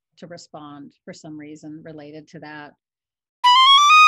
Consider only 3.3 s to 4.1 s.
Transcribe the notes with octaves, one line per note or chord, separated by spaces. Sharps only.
B5
C6
C#6
D6
D#6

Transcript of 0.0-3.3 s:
to respond for some reason related to that.